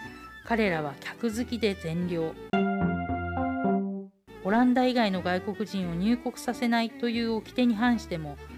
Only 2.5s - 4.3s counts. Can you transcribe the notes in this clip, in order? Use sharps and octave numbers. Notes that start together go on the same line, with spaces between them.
G3 F5
F2
F2
C4
G3